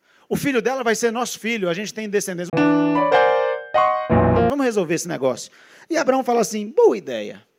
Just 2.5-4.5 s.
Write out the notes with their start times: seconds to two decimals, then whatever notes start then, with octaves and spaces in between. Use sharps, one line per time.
2.53 E3 D4
2.95 C#5 D5 B5
3.11 A#4 C5 D5 F#5 G#5 G6
3.74 D#5 F#5 C6 C#6
4.09 B1 F#2 A#2 E3
4.34 F3 A#3